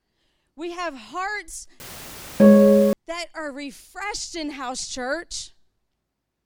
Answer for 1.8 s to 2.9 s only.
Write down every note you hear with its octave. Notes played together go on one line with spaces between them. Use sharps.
G#3 C#5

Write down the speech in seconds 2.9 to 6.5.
that are refreshed in house church